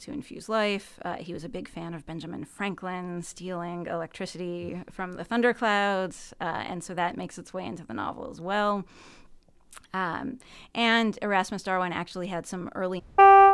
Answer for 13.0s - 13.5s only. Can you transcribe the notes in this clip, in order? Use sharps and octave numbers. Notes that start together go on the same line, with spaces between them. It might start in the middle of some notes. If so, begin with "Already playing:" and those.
G4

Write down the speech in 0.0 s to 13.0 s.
to infuse life. Uh, he was a big fan of Benjamin Franklin stealing electricity from the thunderclouds, uh, and so that makes its way into the novel as well. Um, and Erasmus Darwin actually had some early